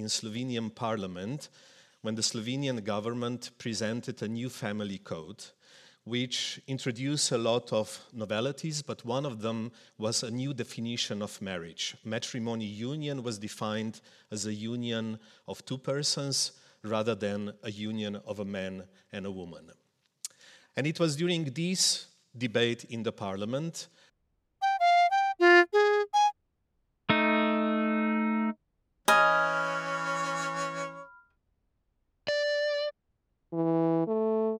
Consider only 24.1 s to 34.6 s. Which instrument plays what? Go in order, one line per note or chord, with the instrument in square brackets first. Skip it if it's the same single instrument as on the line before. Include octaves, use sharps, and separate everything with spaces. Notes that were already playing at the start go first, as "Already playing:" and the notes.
[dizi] G5
F5
G5
F4
G#4
G#5
[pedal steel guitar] A3 D#4
[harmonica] E3 C#4 C#5 [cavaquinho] D#5 G#5 [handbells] B5 F6
[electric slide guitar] D5
[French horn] E3
A3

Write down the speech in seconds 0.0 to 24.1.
Slovenian parliament when the Slovenian government presented a new family code which introduced a lot of novelties, but one of them was a new definition of marriage. Matrimony union was defined as a union of two persons rather than a union of a man and a woman. And it was during this debate in the parliament